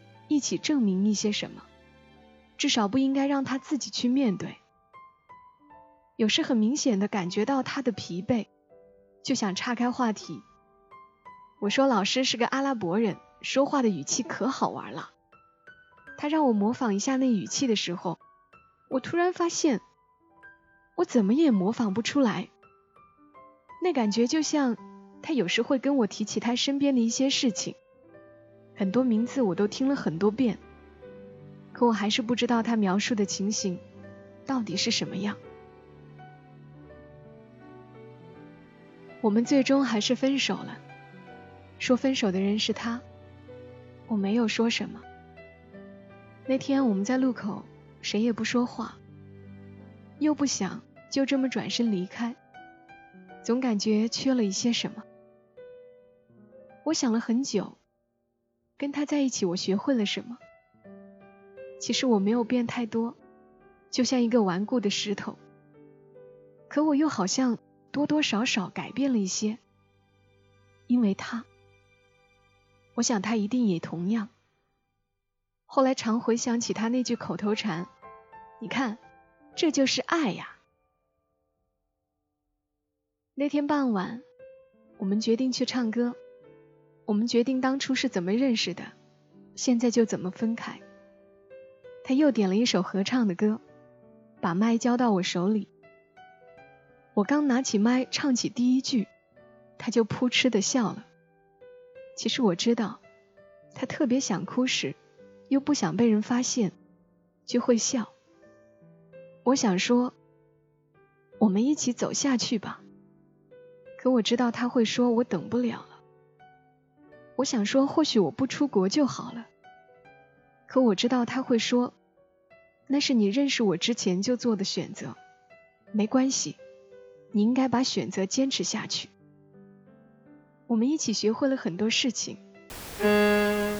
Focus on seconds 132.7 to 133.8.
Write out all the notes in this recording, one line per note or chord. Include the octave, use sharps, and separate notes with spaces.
G#3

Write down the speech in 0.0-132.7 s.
一起证明一些什么，至少不应该让他自己去面对。有时很明显的感觉到他的疲惫，就想岔开话题。我说老师是个阿拉伯人，说话的语气可好玩了。他让我模仿一下那语气的时候，我突然发现，我怎么也模仿不出来。那感觉就像他有时会跟我提起他身边的一些事情，很多名字我都听了很多遍，可我还是不知道他描述的情形到底是什么样。我们最终还是分手了。说分手的人是他，我没有说什么。那天我们在路口，谁也不说话，又不想就这么转身离开，总感觉缺了一些什么。我想了很久，跟他在一起，我学会了什么？其实我没有变太多，就像一个顽固的石头。可我又好像多多少少改变了一些，因为他，我想他一定也同样。后来常回想起他那句口头禅：“你看，这就是爱呀。”那天傍晚，我们决定去唱歌。我们决定当初是怎么认识的，现在就怎么分开。他又点了一首合唱的歌，把麦交到我手里。我刚拿起麦唱起第一句，他就扑哧的笑了。其实我知道，他特别想哭时，又不想被人发现，就会笑。我想说，我们一起走下去吧。可我知道他会说：“我等不了了。”我想说：“或许我不出国就好了。”可我知道他会说：“那是你认识我之前就做的选择，没关系，你应该把选择坚持下去。”我们一起学会了很多事情，